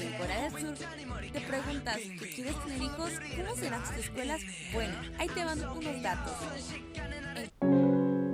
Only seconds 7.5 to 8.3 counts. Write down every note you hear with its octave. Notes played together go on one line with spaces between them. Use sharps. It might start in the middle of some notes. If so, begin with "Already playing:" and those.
C#3 F#3 C#4 C#5
C5
B4
B4